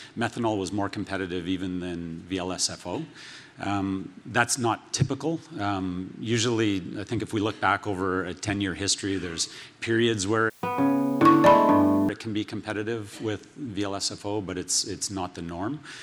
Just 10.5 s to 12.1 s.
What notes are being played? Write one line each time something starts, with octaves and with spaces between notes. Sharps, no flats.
B3
C#3
D3 E4 C#6
G#3 A3 D5 B5
G2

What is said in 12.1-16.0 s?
it can be competitive with VLSFO, but it's it's not the norm.